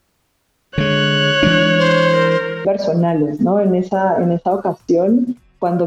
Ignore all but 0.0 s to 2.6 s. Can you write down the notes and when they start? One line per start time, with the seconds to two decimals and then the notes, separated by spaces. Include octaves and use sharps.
0.78 D3 G#3 C#5 F#6
1.43 E3 G#3 D4
1.79 C5
2.16 A#4